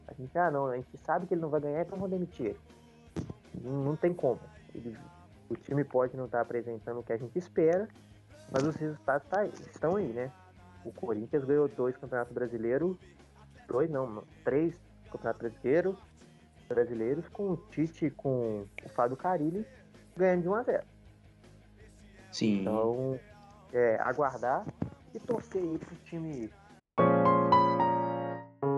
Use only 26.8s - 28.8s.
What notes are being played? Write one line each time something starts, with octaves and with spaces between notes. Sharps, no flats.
A#2 F3 G#3 C#4 C#6
C6
B5
A#5
C#3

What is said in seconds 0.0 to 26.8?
A gente, ah não, a gente sabe que ele não vai ganhar, então vamos demitir ele. Não, não tem como. Ele, o time pode não estar tá apresentando o que a gente espera, mas os resultados tá aí, estão aí, né? O Corinthians ganhou dois campeonatos brasileiros, dois não, três campeonatos brasileiros, brasileiros com o Tite com o Fábio Carilli ganhando de 1 a 0. Sim. Então, é, aguardar e torcer aí pro time